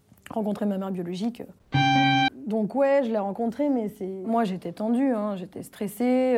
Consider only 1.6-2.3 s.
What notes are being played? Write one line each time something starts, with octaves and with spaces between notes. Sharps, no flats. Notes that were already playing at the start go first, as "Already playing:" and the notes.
C#3 G5
C#4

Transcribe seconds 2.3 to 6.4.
Donc ouais, je l'ai rencontrée, mais c'est moi j'étais tendue, hein, j'étais stressée.